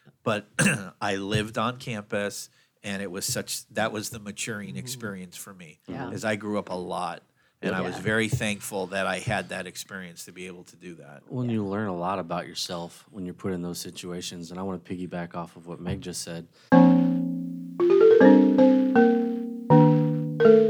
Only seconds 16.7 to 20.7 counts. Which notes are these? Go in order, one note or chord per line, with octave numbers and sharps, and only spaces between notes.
F3 A#3 C4 D4 C5
F4
G4
A4
A#4
G3 C4 D4 C5
C4 C5
A#3 A#4
D#3 A#3 D4
A#4
A3 A4